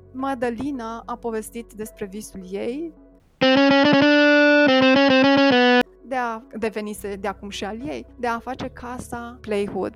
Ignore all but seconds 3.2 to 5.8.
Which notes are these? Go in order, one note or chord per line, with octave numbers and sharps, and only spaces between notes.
C4
C#4
C#4
D4
C#4
D4
C4
C4
C#4
C4
C#4
C#4
B3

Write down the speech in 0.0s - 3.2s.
Madalina a povestit despre visul ei,